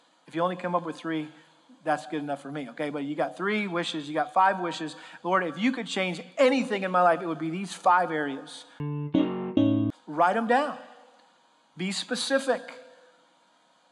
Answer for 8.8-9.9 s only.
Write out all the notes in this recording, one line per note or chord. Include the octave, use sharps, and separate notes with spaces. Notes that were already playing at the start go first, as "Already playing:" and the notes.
Already playing: D3
F#3 A#3 C#4 D#4
A2 C#4 D#4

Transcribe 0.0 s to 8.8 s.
If you only come up with three, that's good enough for me, okay? But you got three wishes, you got five wishes. Lord, if you could change anything in my life, it would be these five areas.